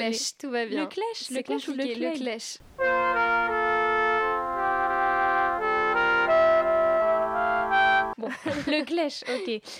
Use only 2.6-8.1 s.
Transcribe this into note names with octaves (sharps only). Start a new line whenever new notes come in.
A#3 F4 C5
A#4
A4
C4 F4
G4
G4
G3 C4 F4 A4
A#4
E5
E5
A3 E4 G4
F5
G5